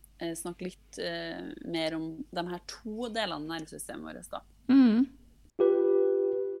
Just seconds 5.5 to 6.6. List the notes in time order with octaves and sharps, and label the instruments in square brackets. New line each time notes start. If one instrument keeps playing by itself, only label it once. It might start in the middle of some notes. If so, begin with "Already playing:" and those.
[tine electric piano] F4 G4 B4